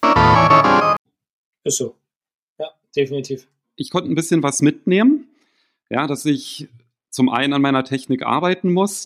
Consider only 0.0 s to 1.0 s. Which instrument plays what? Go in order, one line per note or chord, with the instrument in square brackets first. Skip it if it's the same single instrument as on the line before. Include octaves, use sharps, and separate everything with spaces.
[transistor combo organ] A#3 C#4 D4 E4
D#2 A2 B3 F4 A4 B5
E3 C#5 D5 G#5
D#3 C#4 E4 A4 C#5
G3 C4 D4 F4 G#4
D#5